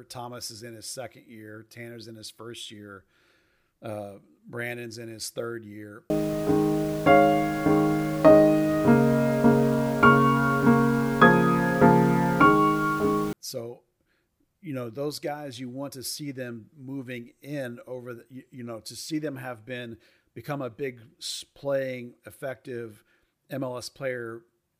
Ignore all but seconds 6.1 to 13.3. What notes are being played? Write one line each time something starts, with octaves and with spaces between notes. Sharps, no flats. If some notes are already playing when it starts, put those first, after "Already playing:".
Already playing: D#3 G#3 D#5
D#3 G#3
D#3 G#3 C#5 F5
D#3 G#3
D#3 G#3 D#5
C#3 A#3
C#3 A#3
C#3 A#3 C#6 F6
C#3 A#3
C#3 F3 A#3 D#6 G#6
C#3 F3 A#3
D#3 G#3 C#6 F6
D#3 G#3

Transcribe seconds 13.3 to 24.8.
So, you know, those guys, you want to see them moving in over the, you, you know, to see them have been become a big playing effective MLS player